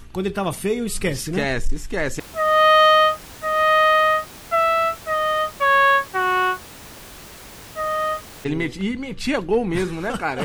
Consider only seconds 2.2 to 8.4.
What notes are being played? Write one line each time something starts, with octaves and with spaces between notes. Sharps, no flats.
D#5
D#5
E5
D#5
C#5
F#4
D#5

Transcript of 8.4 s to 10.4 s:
Ele metia, e metia gol mesmo, né, cara?